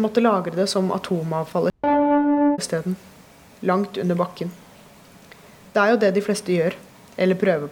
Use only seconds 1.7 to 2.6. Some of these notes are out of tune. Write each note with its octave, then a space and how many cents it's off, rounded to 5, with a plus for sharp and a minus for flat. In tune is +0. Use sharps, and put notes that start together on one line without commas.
D4 -20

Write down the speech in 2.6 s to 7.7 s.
isteden. Langt under bakken. Det er jo det de fleste gjør, eller prøver